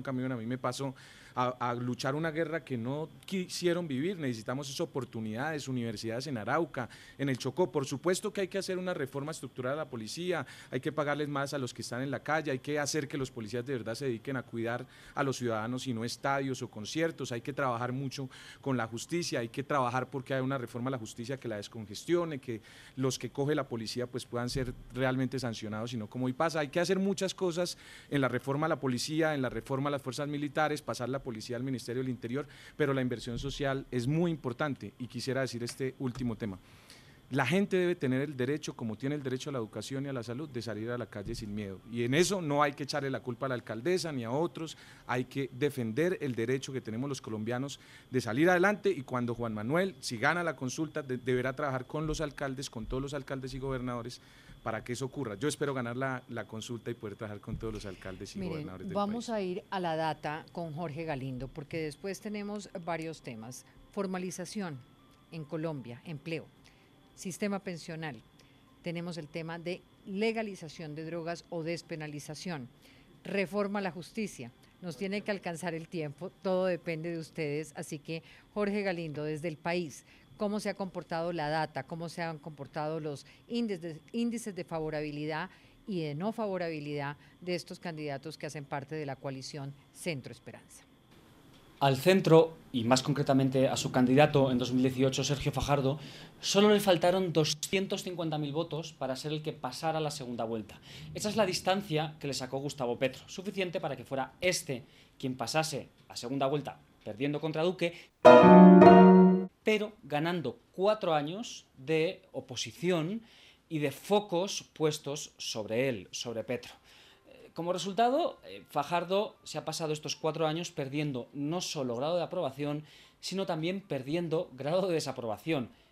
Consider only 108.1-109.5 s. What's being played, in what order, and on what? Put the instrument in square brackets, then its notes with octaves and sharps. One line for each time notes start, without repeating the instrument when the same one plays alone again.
[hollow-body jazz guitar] B3 B4 [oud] D4 F4 D#5
[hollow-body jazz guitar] F#3
[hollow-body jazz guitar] F#3 A#4 [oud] D#5 F5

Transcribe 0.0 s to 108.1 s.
camión. A mí me pasó a, luchar una guerra que no quisieron vivir. Necesitamos esas oportunidades, universidades en Arauca, en el Chocó. Por supuesto que hay que hacer una reforma estructural a la policía, hay que pagarles más a los que están en la calle, hay que hacer que los policías de verdad se dediquen a cuidar a los ciudadanos y no estadios o conciertos. Hay que trabajar mucho con la justicia, hay que trabajar porque hay una reforma a la justicia que la descongestione, que los que coge la policía pues puedan ser realmente sancionados, sino como hoy pasa. Hay que hacer muchas cosas en la reforma a la policía, en la reforma a las fuerzas militares, pasar la policía al Ministerio del Interior, pero la inversión social es muy importante y quisiera decir este último tema. La gente debe tener el derecho, como tiene el derecho a la educación y a la salud, de salir a la calle sin miedo. Y en eso no hay que echarle la culpa a la alcaldesa ni a otros, hay que defender el derecho que tenemos los colombianos de salir adelante y cuando Juan Manuel, si gana la consulta, deberá trabajar con los alcaldes, con todos los alcaldes y gobernadores para que eso ocurra. Yo espero ganar la, consulta y poder trabajar con todos los alcaldes y gobernadores del Vamos a ir a la data con Jorge Galindo, porque después tenemos varios temas. Formalización en Colombia, empleo sistema pensional. Tenemos el tema de legalización de drogas o despenalización. Reforma a la justicia. Nos tiene que alcanzar el tiempo, todo depende de ustedes. Así que, Jorge Galindo, desde el país, ¿cómo se ha comportado la data? ¿Cómo se han comportado los índices de favorabilidad y de no favorabilidad de estos candidatos que hacen parte de la coalición Centro Esperanza? Al centro, y más concretamente a su candidato en 2018, Sergio Fajardo, solo le faltaron 250.000 votos para ser el que pasara la segunda vuelta. Esa es la distancia que le sacó Gustavo Petro, suficiente para que fuera este quien pasase a segunda vuelta perdiendo contra Duque,